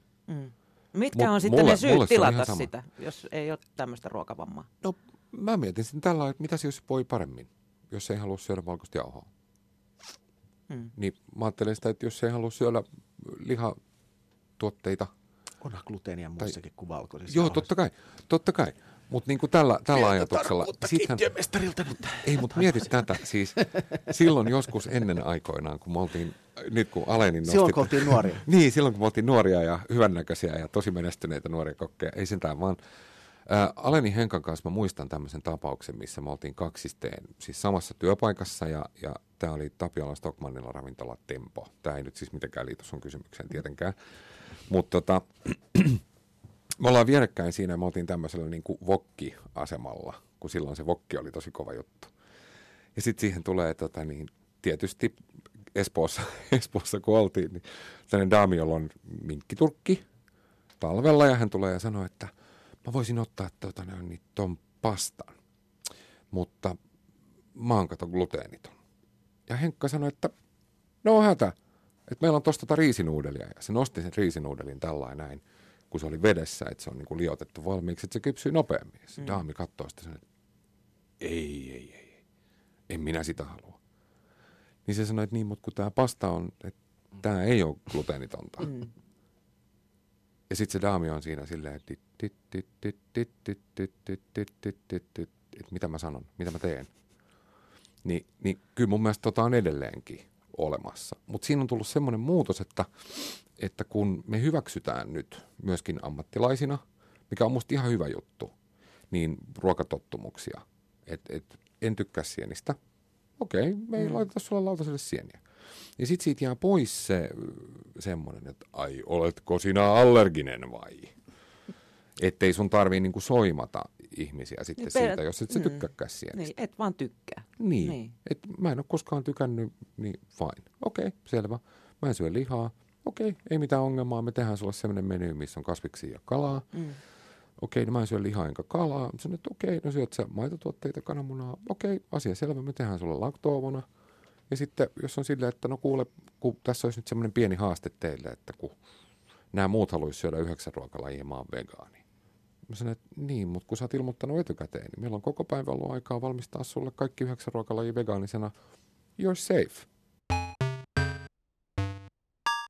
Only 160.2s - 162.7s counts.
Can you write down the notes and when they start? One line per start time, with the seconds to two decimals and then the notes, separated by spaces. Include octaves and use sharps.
160.30 F2 G#5
160.61 C3
160.97 F2 C#3 G6
161.78 G2
162.46 A#5 D6 G#6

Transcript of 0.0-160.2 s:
Mm. Mitkä on sitten mulle, ne syyt tilata sitä, jos ei ole tämmöistä ruokavammaa? No mä mietin sitten tällä että mitä se jos voi paremmin, jos ei halua syödä valkoista jauhoa. Hmm. Niin mä ajattelen sitä, että jos ei halua syödä lihatuotteita. Onhan gluteenia muissakin kuin valkoisissa Joo, totta kai, totta kai. Mutta niin kuin tällä, tällä ajatuksella... Sittenhän, mutta... Ei, mutta mieti tätä. Siis silloin joskus ennen aikoinaan, kun me oltiin, nyt kun Aleni nosti... Silloin kun oltiin nuoria. niin, silloin kun me oltiin nuoria ja hyvännäköisiä ja tosi menestyneitä nuoria kokkeja. Ei sentään vaan... Ää, Aleni Henkan kanssa mä muistan tämmöisen tapauksen, missä me oltiin kaksisteen, siis samassa työpaikassa ja, ja tämä oli Tapiola Stockmannilla ravintola Tempo. Tämä ei nyt siis mitenkään liity sun kysymykseen tietenkään. Mutta tota, me ollaan vierekkäin siinä ja me oltiin tämmöisellä niin kuin vokki-asemalla, kun silloin se vokki oli tosi kova juttu. Ja sitten siihen tulee tota, niin, tietysti Espoossa, Espoossa kun oltiin, niin sellainen daami, jolla on minkkiturkki talvella ja hän tulee ja sanoo, että mä voisin ottaa tuota, niin, ton pastan, mutta mä oon kato gluteeniton. Ja Henkka sanoi, että no hätä, että meillä on tosta tota riisinuudelia. Ja se nosti sen riisinuudelin tällainen näin, kun se oli vedessä, että se on niin kuin liotettu valmiiksi, että se kypsyy nopeammin. Ja se mm. daami katsoo sitä sen, että ei, ei, ei, ei, en minä sitä halua. Niin se sanoi, että niin, mutta kun tämä pasta on, että tämä ei ole gluteenitonta. Mm. Ja sitten se daami on siinä silleen, että mitä mä sanon, mitä mä teen. Niin, niin kyllä mun mielestä tota on edelleenkin olemassa. Mutta siinä on tullut semmoinen muutos, että, että kun me hyväksytään nyt myöskin ammattilaisina, mikä on musta ihan hyvä juttu, niin ruokatottumuksia. että et, en tykkää sienistä. Okei, me ei mm. laiteta sulle lautaselle sieniä. Ja sitten siitä jää pois se semmoinen, että ai, oletko sinä allerginen vai? Ettei sun tarvii niinku soimata ihmisiä sitten niin, siitä, jos et sä mm. tykkääkään sienistä. Niin, et vaan tykkää. Niin, niin. Et mä en ole koskaan tykännyt, niin fine. Okei, okay, selvä. Mä en syö lihaa. Okei, okay, ei mitään ongelmaa. Me tehdään sulle sellainen menu, missä on kasviksia ja kalaa. Mm. Okei, okay, no mä en syö lihaa enkä kalaa. Sanoin, että okei, okay, no syöt sä maitotuotteita, kananmunaa. Okei, okay, asia selvä, me tehdään sulle laktoovona. Ja sitten jos on silleen, että no kuule, kun tässä olisi nyt semmoinen pieni haaste teille, että kun nämä muut haluaisivat syödä yhdeksän ruokalajia mä oon vegaani. Mä sanoin, että niin, mutta kun sä oot ilmoittanut etukäteen, niin meillä on koko päivä ollut aikaa valmistaa sulle kaikki yhdeksän ruokalajia vegaanisena. You're safe.